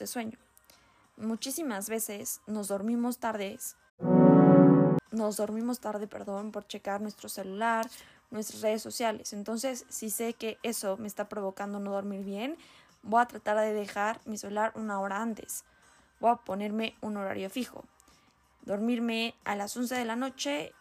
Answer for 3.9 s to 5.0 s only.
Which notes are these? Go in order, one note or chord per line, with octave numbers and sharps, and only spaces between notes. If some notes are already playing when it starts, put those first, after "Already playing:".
D3 E3 F#3 G3 B3 C#4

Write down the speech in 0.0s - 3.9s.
de sueño muchísimas veces nos dormimos tardes,